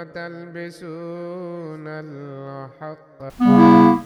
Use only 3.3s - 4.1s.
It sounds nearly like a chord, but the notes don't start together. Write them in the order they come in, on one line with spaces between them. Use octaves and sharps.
B3 G3 C#3 A#3 E4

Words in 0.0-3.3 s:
تلبسون الحق